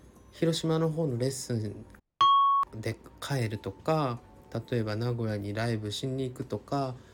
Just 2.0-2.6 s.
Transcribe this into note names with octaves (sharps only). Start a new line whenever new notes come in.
C#6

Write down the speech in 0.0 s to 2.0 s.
広島の方のレッスン